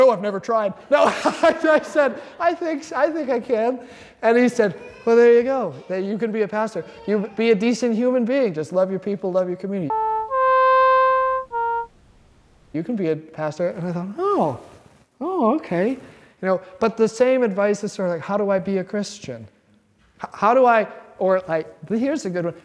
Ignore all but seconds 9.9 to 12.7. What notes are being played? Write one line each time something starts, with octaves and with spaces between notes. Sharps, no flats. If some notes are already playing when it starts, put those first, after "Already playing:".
Already playing: A4
C5
A#4